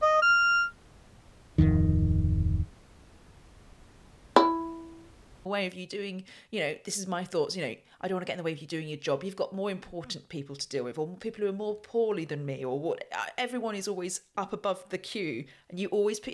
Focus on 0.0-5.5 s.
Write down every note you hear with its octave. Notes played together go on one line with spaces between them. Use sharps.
D#5
F6
D1 G#1 F2 D#3
E4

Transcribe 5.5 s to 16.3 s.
way of you doing, you know, this is my thoughts, you know, I don't want to get in the way of you doing your job. You've got more important people to deal with, or people who are more poorly than me, or what. Uh, everyone is always up above the queue, and you always put